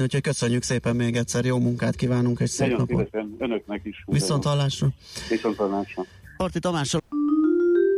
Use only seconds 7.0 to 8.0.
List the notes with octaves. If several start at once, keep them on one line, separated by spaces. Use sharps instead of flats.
D4
D#4
F4
F4
G4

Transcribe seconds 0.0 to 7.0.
úgyhogy köszönjük szépen még egyszer, jó munkát kívánunk, egy szép Nagyon napot. Szívesen, önöknek is. Viszont hallásra. Viszont hallásra. Parti Tamással,